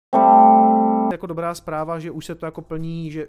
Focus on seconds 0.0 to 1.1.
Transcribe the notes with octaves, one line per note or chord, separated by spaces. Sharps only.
G3 A3 C4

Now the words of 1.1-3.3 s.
jako dobrá zpráva, že už se to jako plní, že,